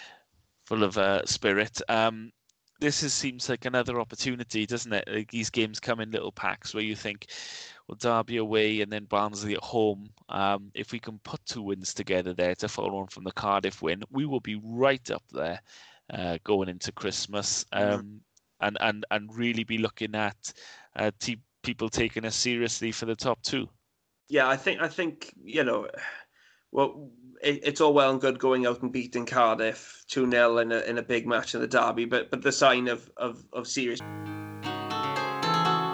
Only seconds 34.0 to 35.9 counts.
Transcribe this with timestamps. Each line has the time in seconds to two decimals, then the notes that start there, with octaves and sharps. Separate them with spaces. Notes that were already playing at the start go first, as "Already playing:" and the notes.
Already playing: G#2 D#3
34.26 D#3
34.63 C#3 D#4 F#4
34.90 F#4 A4
35.03 C#3
35.16 G#4 C5
35.42 E3 A4
35.54 G#4
35.65 F#4 A4